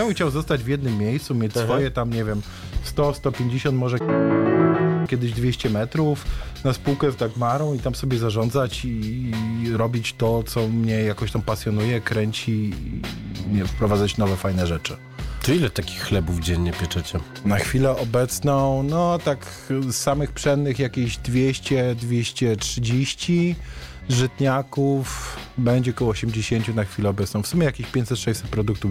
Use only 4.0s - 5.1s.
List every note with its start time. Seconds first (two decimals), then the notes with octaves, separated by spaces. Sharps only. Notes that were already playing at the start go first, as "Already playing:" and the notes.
Already playing: E3 A4
4.08 A2 C#4
4.30 A2 D4
4.46 F#4
4.53 E3
4.60 E4
4.74 E3 F#4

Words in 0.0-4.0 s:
bym chciał zostać w jednym miejscu, mieć Mhm. swoje tam, nie wiem, 100, 150, może